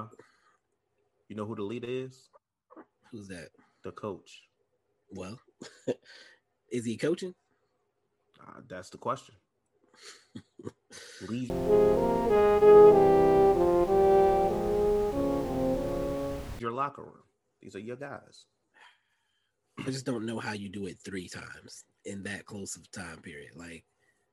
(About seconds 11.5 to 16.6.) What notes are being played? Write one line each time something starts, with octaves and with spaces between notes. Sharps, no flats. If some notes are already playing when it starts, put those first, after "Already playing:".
Already playing: C3 F3
G#3 G#4
A#3 A#4
G#3 G#4
C3 E3 G#3 G#4
G3 G4
F3 F4
A#2 F3 G3 G4
G#3 G#4
A#2 C#3 F3 C#4
C3 C4
C#3 C#4